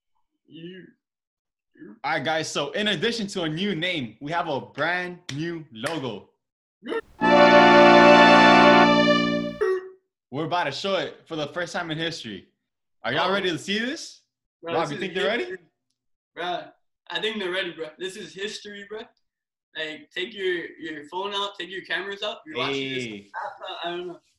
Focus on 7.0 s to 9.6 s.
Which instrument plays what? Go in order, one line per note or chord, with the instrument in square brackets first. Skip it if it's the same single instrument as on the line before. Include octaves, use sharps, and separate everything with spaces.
[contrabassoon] A#1 [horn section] C4 E5 A5 [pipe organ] F4 F#4 [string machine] D5